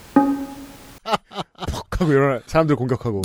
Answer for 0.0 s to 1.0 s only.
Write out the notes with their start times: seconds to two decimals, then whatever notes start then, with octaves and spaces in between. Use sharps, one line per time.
0.16 C#4